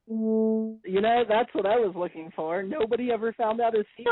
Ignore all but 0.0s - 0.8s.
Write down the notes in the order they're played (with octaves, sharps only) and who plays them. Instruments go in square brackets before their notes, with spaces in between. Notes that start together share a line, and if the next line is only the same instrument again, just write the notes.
[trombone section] A3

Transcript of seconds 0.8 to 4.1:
You know, that's what I was looking for. Nobody ever found out his secret.